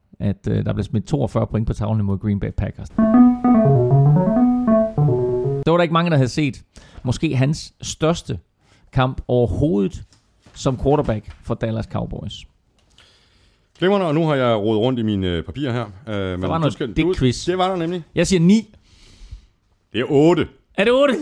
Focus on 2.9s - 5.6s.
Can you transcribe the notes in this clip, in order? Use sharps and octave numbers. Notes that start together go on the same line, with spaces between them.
A3
B3
B3
A3
C#3
B2
C#3
D3
F#3
A3
B3
A3
D3
B2
B2
B2
C#3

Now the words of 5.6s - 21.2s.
Det var der ikke mange, der havde set. Måske hans største kamp overhovedet som quarterback for Dallas Cowboys. Glimrende, og nu har jeg rodet rundt i mine øh, papirer her. Uh, men var du noget dick quiz. Det var der nemlig. Jeg siger 9. Det er 8. Er det 8?